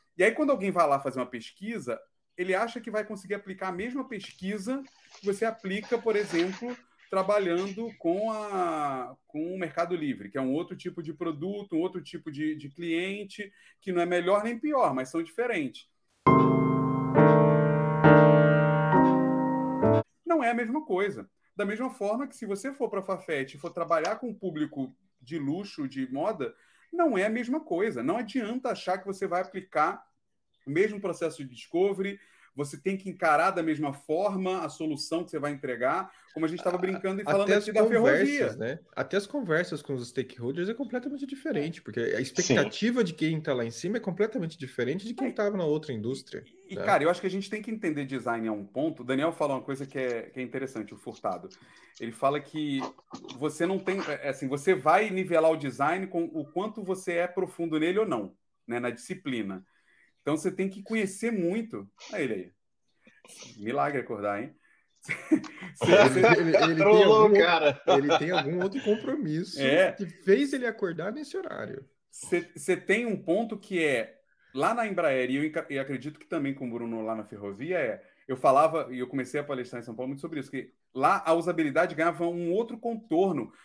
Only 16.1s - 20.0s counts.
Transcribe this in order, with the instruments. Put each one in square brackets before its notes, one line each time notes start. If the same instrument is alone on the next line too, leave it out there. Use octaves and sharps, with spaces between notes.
[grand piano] C3 D#3 F#3 A3 C6
D#3 A3 D4
D#3 A3 D4
F#3 C4 D#4 A#5
A2 A3 D4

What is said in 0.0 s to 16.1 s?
E aí, quando alguém vai lá fazer uma pesquisa, ele acha que vai conseguir aplicar a mesma pesquisa que você aplica, por exemplo, trabalhando com, a, com o Mercado Livre, que é um outro tipo de produto, um outro tipo de, de cliente, que não é melhor nem pior, mas são diferentes.